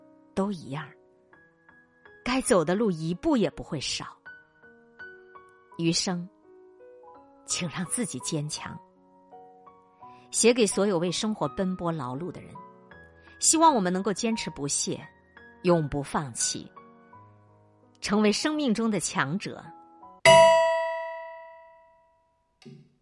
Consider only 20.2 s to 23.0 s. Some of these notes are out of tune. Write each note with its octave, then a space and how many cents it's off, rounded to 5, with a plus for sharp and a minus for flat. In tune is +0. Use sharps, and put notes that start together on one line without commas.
E5 +0 B5 -30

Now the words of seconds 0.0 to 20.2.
都一样。该走的路一步也不会少。余生，请让自己坚强。写给所有为生活奔波劳碌的人。希望我们能够坚持不懈，永不放弃，成为生命中的强者，